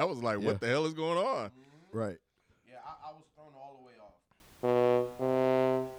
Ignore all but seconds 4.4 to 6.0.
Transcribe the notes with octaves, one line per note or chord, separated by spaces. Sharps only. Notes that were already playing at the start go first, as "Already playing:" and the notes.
B2
C3